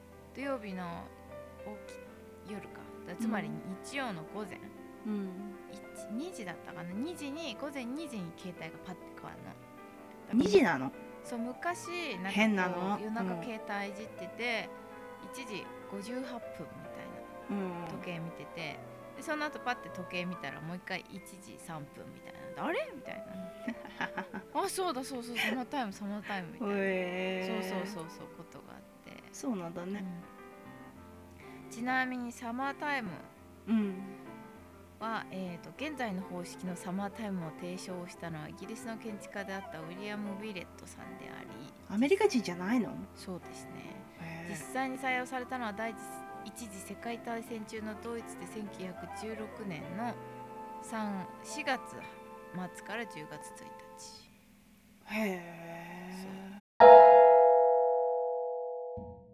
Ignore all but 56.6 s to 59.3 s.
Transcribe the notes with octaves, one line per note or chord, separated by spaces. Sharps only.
B4 E5 F5 G#5 A#5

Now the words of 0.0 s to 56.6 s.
土曜日の夜か。だつまり日曜の午前、うん。1 2時だったかな。2時に午前2時に携帯がパッて変わるの。だか ら2時な。の？そう昔な変なの？夜中うん。携帯いじってて、1時58分みたい な。うん。時計見てて。でその後パッて時計見たらもう一回1時3分みたいな。あれ？みたいな。あそうだそうそうサマータイムサマータイムみたいな、へーそうそうそうそうことがあって、そうなんだね。うんちなみにサマータイムうん。は、えー、と現在の方式のサマータイムを提唱したのはイギリスの建築家であったウィリアム・ウィレットさんでありアメリカ人じゃないの？そうですね。実際に採用されたのは第 一次世界大戦中のドイツで1916年の 3 4月 末から10月1 日、へえ